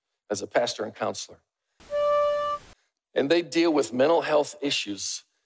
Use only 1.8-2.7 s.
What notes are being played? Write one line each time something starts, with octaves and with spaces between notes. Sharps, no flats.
D5